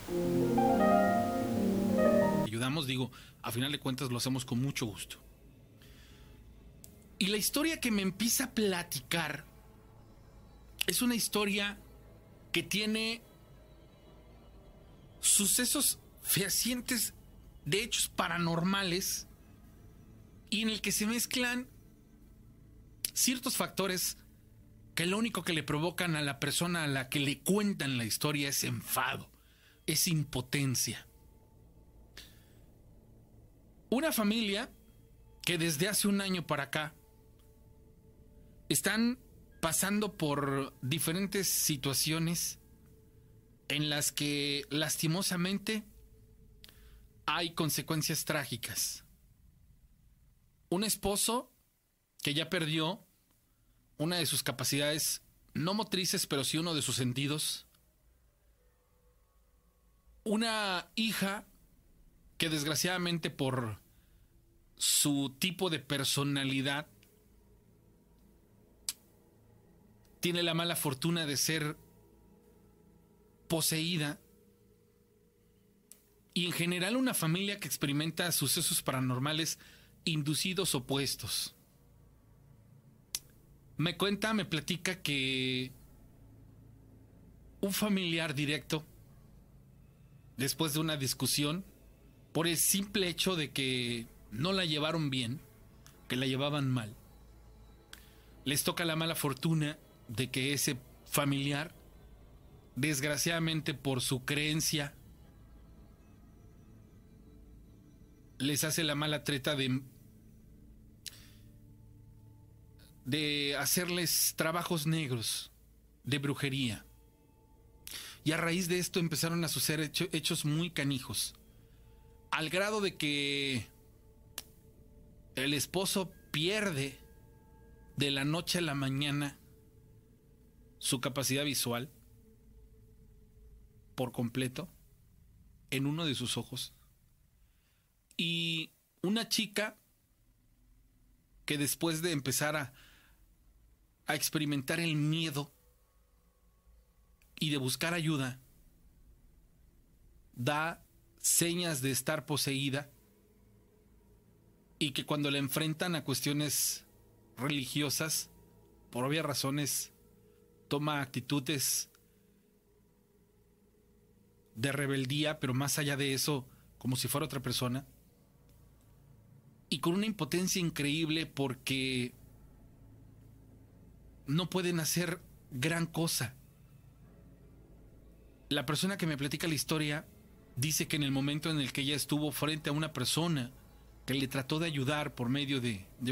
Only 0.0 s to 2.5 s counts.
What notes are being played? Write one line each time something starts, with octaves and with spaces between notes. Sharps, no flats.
F3
C3
A#3
C4 G5
G3 F5
D#5
C4 F5
A#2
C4
A#2
G3
A#2
G3 C5
D#5
G3 D5
D#3 A#5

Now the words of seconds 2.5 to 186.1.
ayudamos, digo, a final de cuentas lo hacemos con mucho gusto. Y la historia que me empieza a platicar es una historia que tiene sucesos fehacientes de hechos paranormales y en el que se mezclan ciertos factores que lo único que le provocan a la persona a la que le cuentan la historia es enfado, es impotencia. Una familia que desde hace un año para acá están pasando por diferentes situaciones en las que lastimosamente hay consecuencias trágicas. Un esposo que ya perdió una de sus capacidades, no motrices, pero sí uno de sus sentidos. Una hija que desgraciadamente por su tipo de personalidad tiene la mala fortuna de ser poseída y en general una familia que experimenta sucesos paranormales inducidos opuestos. Me cuenta, me platica que un familiar directo, después de una discusión, por el simple hecho de que no la llevaron bien, que la llevaban mal, les toca la mala fortuna de que ese familiar, desgraciadamente por su creencia, les hace la mala treta de de hacerles trabajos negros de brujería. Y a raíz de esto empezaron a suceder hechos muy canijos. Al grado de que el esposo pierde de la noche a la mañana su capacidad visual por completo en uno de sus ojos. Y una chica que después de empezar a, experimentar el miedo y de buscar ayuda, da señas de estar poseída y que cuando la enfrentan a cuestiones religiosas, por obvias razones, toma actitudes de rebeldía, pero más allá de eso, como si fuera otra persona, y con una impotencia increíble porque no pueden hacer gran cosa. La persona que me platica la historia dice que en el momento en el que ella estuvo frente a una persona que le trató de ayudar por medio de, de